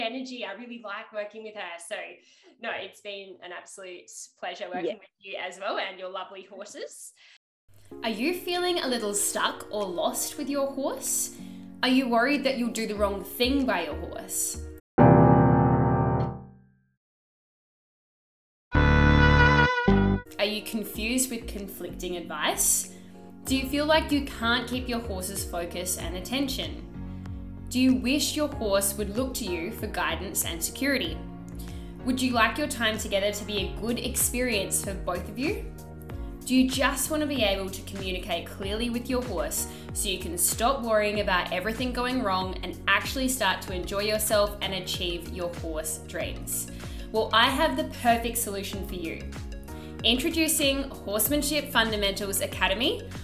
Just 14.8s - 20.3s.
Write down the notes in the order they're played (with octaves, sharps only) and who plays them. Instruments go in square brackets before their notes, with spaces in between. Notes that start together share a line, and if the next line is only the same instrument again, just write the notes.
[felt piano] D#1 C3 E3 A#3 D5
[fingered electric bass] D1 [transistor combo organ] D2 [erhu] B4
[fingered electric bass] G1 C2 G3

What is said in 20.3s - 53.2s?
Are you confused with conflicting advice? Do you feel like you can't keep your horse's focus and attention? Do you wish your horse would look to you for guidance and security? Would you like your time together to be a good experience for both of you? Do you just want to be able to communicate clearly with your horse so you can stop worrying about everything going wrong and actually start to enjoy yourself and achieve your horse dreams? Well, I have the perfect solution for you. Introducing Horsemanship Fundamentals Academy